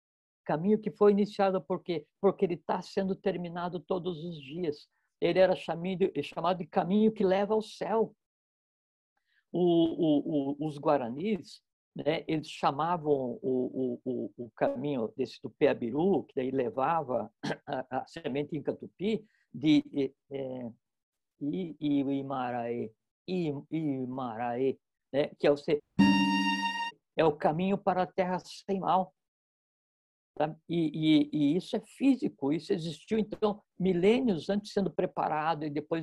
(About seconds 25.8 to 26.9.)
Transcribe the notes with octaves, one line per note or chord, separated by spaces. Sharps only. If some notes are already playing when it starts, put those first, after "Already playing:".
G3 C#4 D4 A#5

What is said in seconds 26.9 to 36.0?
é o caminho para a terra sem mal. Tá? E, e, e, isso é físico, isso existiu então milênios antes sendo preparado e depois